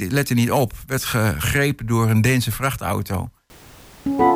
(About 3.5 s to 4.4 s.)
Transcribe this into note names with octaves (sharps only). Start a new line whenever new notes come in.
C#4
B3 C#4 F4 A4